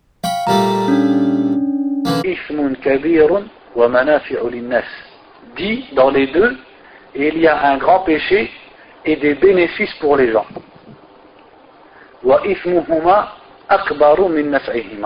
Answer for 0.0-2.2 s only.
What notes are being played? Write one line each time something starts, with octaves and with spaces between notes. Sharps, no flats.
F5 G5 B5 C#6
A#2 G3 A3 A#5
C#4 D4
D3 E3 A#3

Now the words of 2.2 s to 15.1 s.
Dit dans les deux, il y a un grand péché et des bénéfices pour les gens. Wa ismuhuma akbaru min.